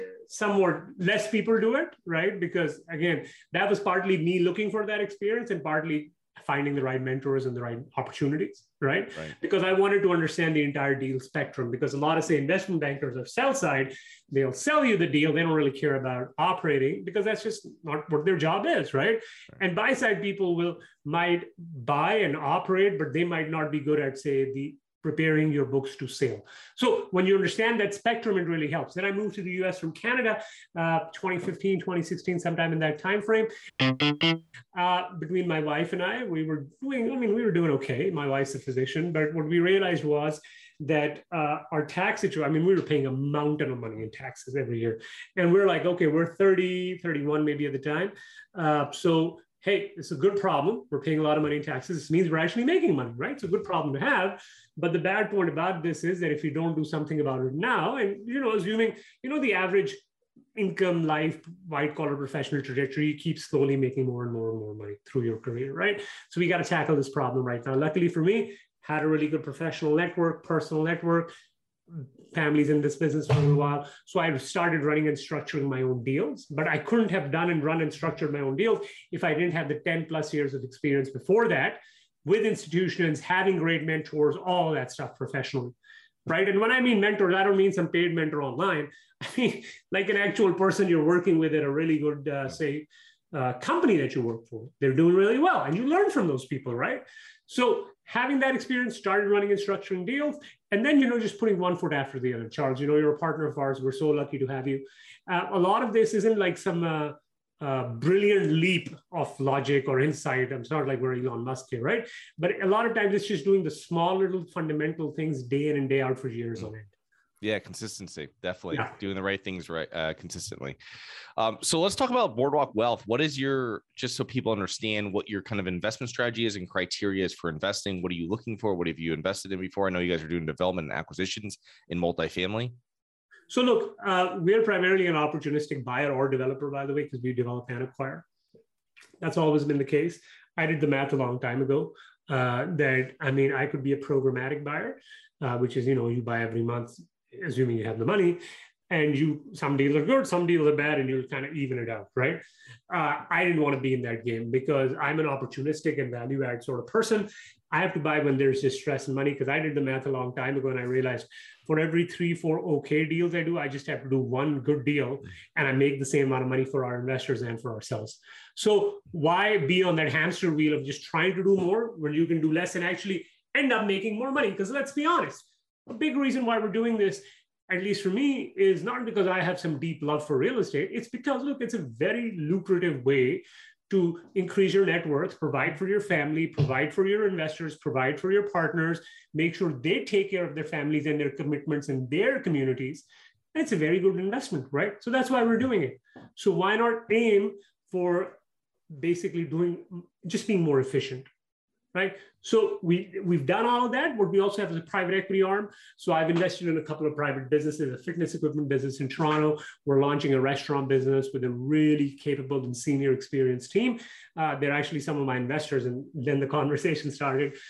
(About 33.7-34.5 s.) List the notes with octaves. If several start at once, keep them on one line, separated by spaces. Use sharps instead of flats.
C3
D3
E3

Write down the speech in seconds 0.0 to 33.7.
somewhat less people do it right? Because again that was partly me looking for that experience and partly finding the right mentors and the right opportunities, right? right? Because I wanted to understand the entire deal spectrum. Because a lot of say investment bankers are sell side, they'll sell you the deal. They don't really care about operating because that's just not what their job is, right? right. And buy side people will might buy and operate, but they might not be good at say the preparing your books to sale. So when you understand that spectrum, it really helps. Then I moved to the US from Canada, uh, 2015, 2016, sometime in that time frame.